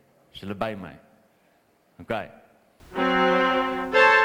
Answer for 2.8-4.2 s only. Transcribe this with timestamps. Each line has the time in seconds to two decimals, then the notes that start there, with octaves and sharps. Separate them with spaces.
2.94 F#3 C4
3.93 A4 C5 C#5 A5